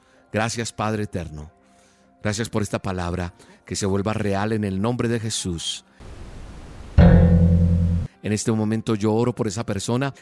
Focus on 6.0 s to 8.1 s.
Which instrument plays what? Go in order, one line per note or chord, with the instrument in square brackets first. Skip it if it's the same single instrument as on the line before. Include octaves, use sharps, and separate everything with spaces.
[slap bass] F1 E3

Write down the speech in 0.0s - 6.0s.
Gracias Padre Eterno Gracias por esta palabra, que se vuelva real en el nombre de Jesús.